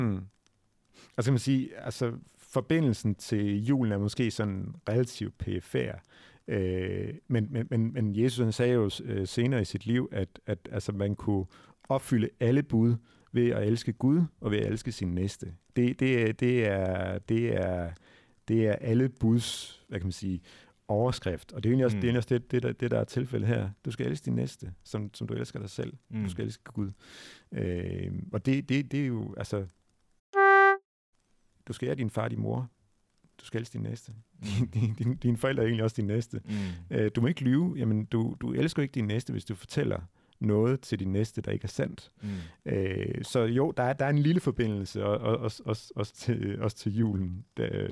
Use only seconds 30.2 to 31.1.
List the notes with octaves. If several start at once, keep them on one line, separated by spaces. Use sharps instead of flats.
G4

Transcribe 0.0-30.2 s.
Mm. Og så kan man sige, altså forbindelsen til julen er måske sådan relativt pfr. Øh, men, men, men, men Jesus han sagde jo øh, senere i sit liv, at, at altså, man kunne opfylde alle bud ved at elske Gud og ved at elske sin næste. Det, det, det, er, det, er, det er alle buds, hvad kan man sige, overskrift. Og det er egentlig også, mm. det, er også det, det, der, det, der er tilfældet her. Du skal elske din næste, som, som du elsker dig selv. Mm. Du skal elske Gud. Øh, og det, det, det er jo, altså,